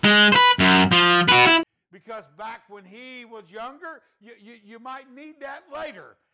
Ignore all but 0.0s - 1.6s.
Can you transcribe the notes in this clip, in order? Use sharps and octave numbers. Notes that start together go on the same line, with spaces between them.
G#3
B4 C5
F#2
F3
F#4 B4
E4